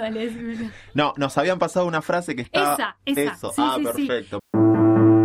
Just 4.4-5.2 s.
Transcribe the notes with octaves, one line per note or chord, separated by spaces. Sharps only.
A2
A2
A2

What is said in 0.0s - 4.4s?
dale, decímelo. No, nos habían pasado una frase que estaba... Esa, esa. Eso. Sí, ah, sí, sí. perfecto,